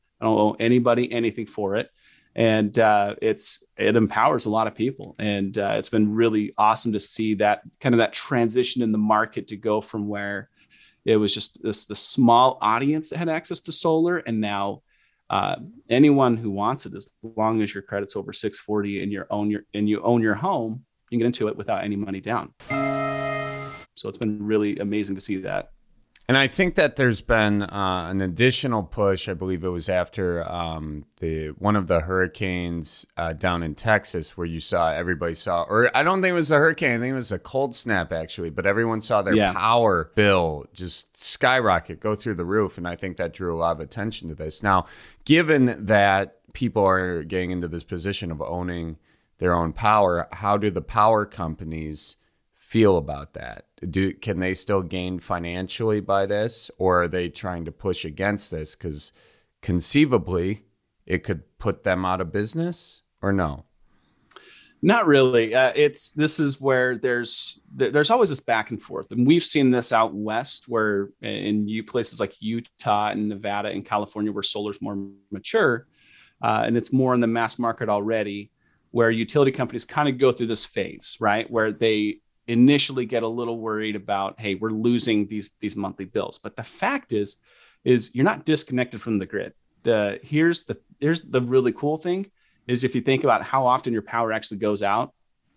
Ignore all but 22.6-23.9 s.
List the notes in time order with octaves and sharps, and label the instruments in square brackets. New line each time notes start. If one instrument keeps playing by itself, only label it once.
[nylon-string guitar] C#3 [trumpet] D#5 [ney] E5 [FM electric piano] E6 C7